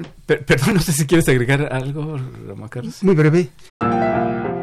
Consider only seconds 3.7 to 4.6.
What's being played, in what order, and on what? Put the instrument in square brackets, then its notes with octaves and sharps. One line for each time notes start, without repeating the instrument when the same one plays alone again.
[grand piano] C2 A#2 F3 A#3 E6
G5
E5
C2 A#2 F3 A#3
C3 F3